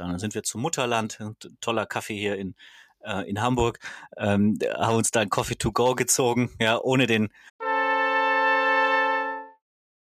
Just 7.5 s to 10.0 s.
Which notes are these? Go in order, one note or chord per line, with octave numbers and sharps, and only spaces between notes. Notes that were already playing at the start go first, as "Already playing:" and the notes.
C#4 A4 C5 A5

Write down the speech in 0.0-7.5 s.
Und dann sind wir zum Mutterland, toller Kaffee hier in, äh, in Hamburg, ähm, haben uns da ein Coffee to go gezogen, ja, ohne den